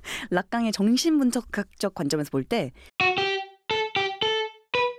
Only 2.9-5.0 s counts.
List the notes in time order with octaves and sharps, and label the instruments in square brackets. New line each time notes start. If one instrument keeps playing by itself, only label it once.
[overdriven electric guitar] F#4
G4
A4
G4
A4
B4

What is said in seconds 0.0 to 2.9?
락강의 정신분석학적 관점에서 볼 때